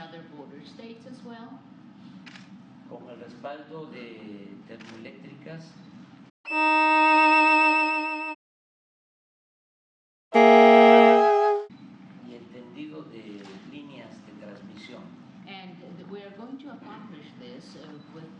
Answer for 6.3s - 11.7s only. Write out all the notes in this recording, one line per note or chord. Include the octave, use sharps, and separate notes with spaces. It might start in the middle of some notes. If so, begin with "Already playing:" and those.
D#4 E7
A#3 G#4 E5 G5